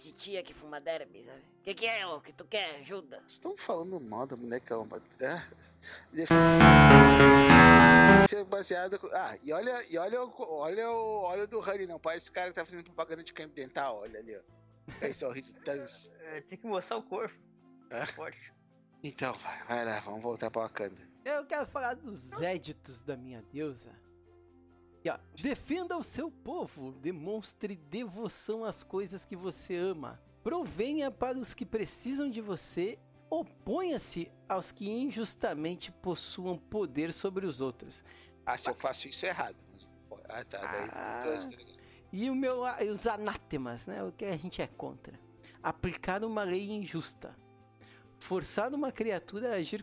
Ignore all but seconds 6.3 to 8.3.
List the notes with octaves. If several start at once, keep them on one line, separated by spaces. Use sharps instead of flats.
E3
D2
C#3
C#3
E2
E2
G3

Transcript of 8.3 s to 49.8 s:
ser baseado. com- Ah, e olha, e olha, o, olha o olha o do Honey, não. Parece o cara que tá fazendo propaganda de campo dental, olha ali, ó. Esse sorriso tanso. É, tem que mostrar o corpo. É? Forte. Então, vai, vai lá, vamos voltar pra Wakanda. Eu quero falar dos éditos da minha deusa. Ó, defenda o seu povo, demonstre devoção às coisas que você ama. Provenha para os que precisam de você, oponha-se aos que injustamente possuam poder sobre os outros. Ah, se eu faço isso é errado. Ah, tá. Ah. E o meu, e os anátemas, né? O que a gente é contra. Aplicar uma lei injusta. forçar uma criatura a agir